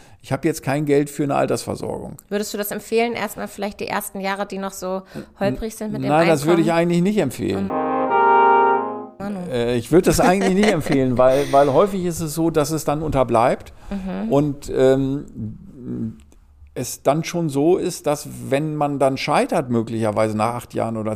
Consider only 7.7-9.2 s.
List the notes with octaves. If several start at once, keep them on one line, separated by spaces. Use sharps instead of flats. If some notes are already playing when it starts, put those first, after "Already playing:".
Already playing: F2 D#3 G#3 C4
A#2 G#3 C4 G4 A#4